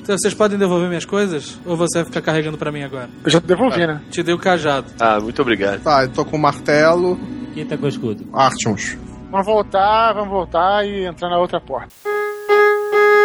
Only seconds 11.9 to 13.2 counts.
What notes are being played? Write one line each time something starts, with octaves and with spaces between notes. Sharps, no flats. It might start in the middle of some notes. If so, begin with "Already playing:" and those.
G#4
G#4
G#4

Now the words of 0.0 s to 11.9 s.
Então, vocês podem devolver minhas coisas? Ou você vai ficar carregando pra mim agora? Eu já te devolvi, né? Te dei o cajado. Ah, muito obrigado. Tá, eu tô com o martelo. Quem tá com o escudo? Artyms. Vamos voltar, vamos voltar e entrar na outra porta.